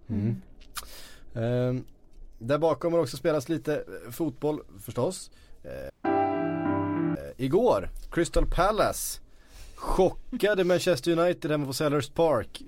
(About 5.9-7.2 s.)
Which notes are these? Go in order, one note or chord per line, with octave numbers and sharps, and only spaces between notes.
G2 E4 G4
E3
G2
E3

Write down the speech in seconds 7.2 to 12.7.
igår, Crystal Palace chockade Manchester United hemma på Sellers Park.